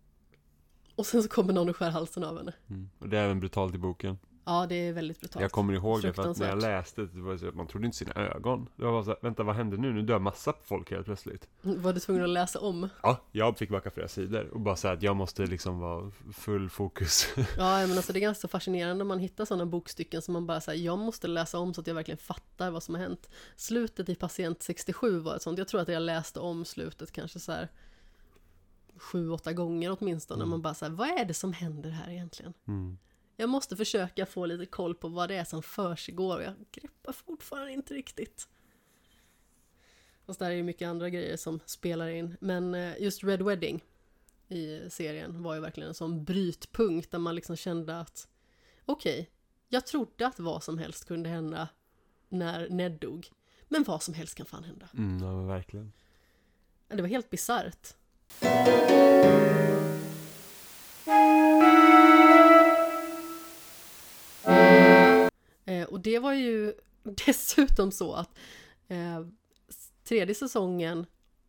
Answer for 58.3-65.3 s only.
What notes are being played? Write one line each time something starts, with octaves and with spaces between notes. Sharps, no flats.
A#2 B3 E5
B3 D#4 F4 G4 A#4 B4
C#4 F#4 A4 C#5
D#3 G3 G#3
D#4 G#5
E4 F#5
E5
F2 F#3 A3 E5 G5